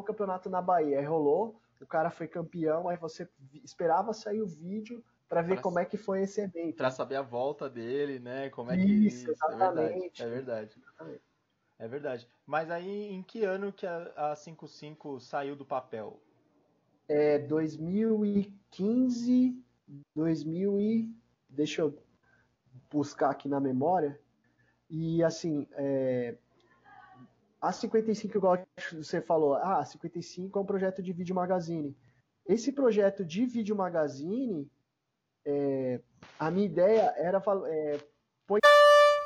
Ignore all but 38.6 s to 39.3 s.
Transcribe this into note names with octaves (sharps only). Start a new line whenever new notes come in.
D5